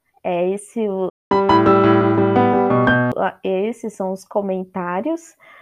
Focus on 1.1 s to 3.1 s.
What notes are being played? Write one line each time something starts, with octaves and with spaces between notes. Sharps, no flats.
G3 B5
A2 B5
G3 E6
A2
A2
G3
B3
G3
B2
B2 G6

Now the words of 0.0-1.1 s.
é esse,